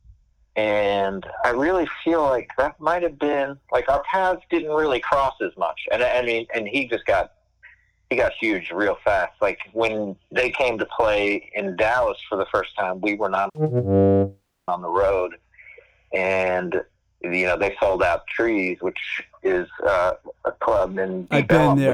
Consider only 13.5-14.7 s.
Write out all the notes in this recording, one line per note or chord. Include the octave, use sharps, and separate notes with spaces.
D#3
B2
G2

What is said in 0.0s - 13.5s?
and I really feel like that might have been like our paths didn't really cross as much. And I mean, and he just got he got huge real fast. Like when they came to play in Dallas for the first time, we were not